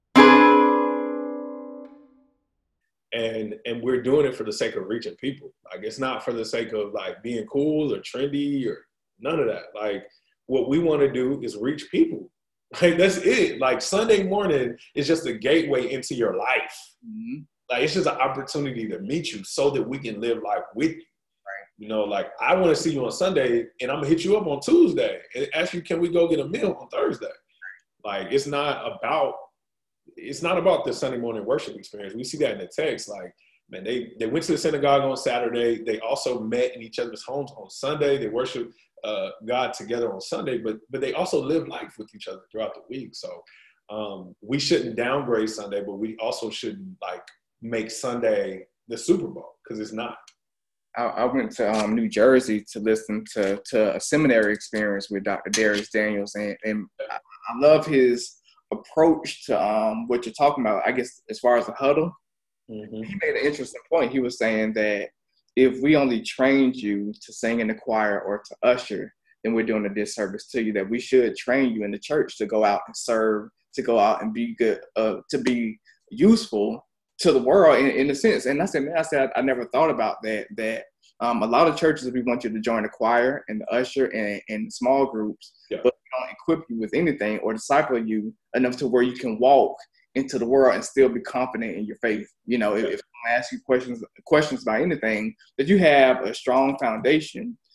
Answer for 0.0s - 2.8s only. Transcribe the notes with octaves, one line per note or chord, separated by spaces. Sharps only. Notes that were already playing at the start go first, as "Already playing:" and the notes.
C4 D4 G#4 B4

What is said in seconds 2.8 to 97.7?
and and we're doing it for the sake of reaching people. Like it's not for the sake of like being cool or trendy or none of that. Like what we want to do is reach people. Like that's it. Like Sunday morning is just a gateway into your life. Mm-hmm. Like it's just an opportunity to meet you so that we can live life with you. You know, like I want to see you on Sunday, and I'm gonna hit you up on Tuesday and ask you, can we go get a meal on Thursday? Like it's not about it's not about the Sunday morning worship experience. We see that in the text. Like, man, they they went to the synagogue on Saturday. They also met in each other's homes on Sunday. They worship uh, God together on Sunday, but but they also live life with each other throughout the week. So um, we shouldn't downgrade Sunday, but we also shouldn't like make Sunday the Super Bowl because it's not. I, I went to um, New Jersey to listen to, to a seminary experience with Dr. Dharius Daniels, and, and I, I love his approach to um, what you're talking about. I guess as far as the huddle, mm-hmm. he made an interesting point. He was saying that if we only trained you to sing in the choir or to usher, then we're doing a disservice to you. That we should train you in the church to go out and serve, to go out and be good, uh, to be useful to the world in, in a sense. And I said, man, I said, I, I never thought about that. That um, a lot of churches, we want you to join the choir and the usher and, and small groups, yeah. but don't equip you with anything or disciple you enough to where you can walk into the world and still be confident in your faith. You know, yeah. if, I ask you questions questions about anything, that you have a strong foundation